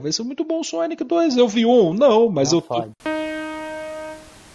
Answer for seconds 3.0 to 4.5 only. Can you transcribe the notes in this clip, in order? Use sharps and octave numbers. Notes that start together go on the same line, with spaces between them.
D#4